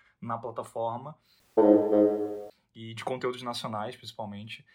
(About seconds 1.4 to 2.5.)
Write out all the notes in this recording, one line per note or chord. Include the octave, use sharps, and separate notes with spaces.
A2
G#2
G#2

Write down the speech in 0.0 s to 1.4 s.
na plataforma